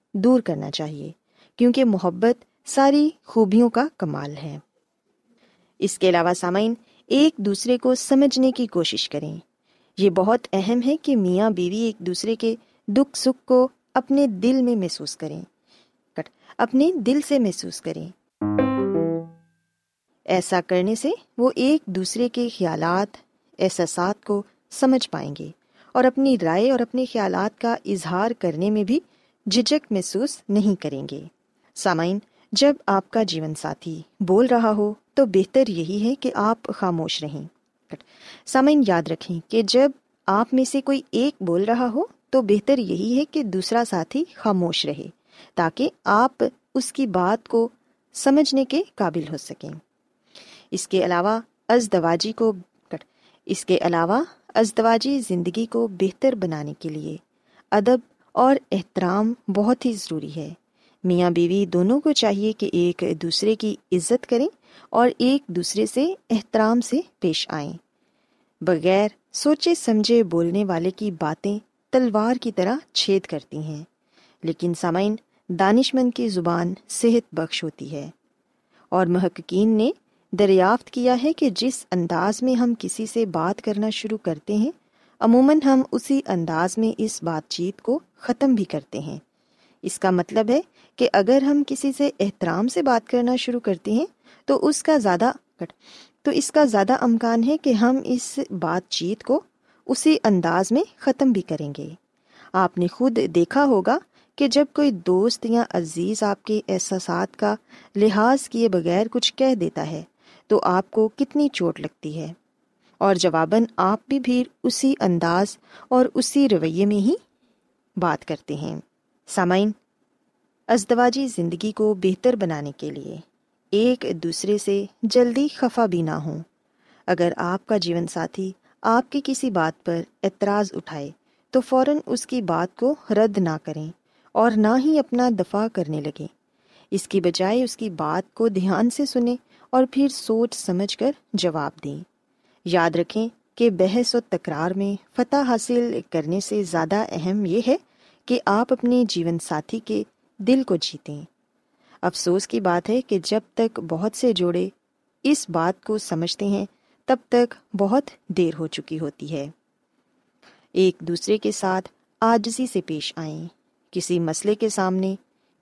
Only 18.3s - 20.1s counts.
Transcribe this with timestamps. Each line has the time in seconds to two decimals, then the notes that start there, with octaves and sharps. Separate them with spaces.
18.41 G#2
18.59 C4
18.77 G3
18.94 E3